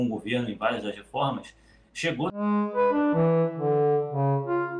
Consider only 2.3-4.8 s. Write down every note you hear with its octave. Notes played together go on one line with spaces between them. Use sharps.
G#3
B4
D4
E3
D3
C#3
F4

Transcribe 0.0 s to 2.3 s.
o governo em várias das reformas, chegou